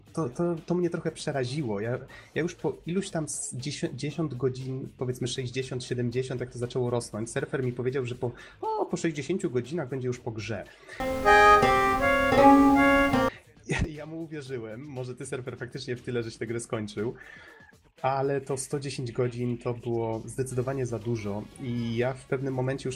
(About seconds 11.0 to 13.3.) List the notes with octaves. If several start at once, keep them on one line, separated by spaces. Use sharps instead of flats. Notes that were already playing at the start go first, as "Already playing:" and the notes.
Already playing: C4
G#4 D#5 G5
C4 G4
C#5 F5
C4
C#4 G4
C#5 F5
A#3 C4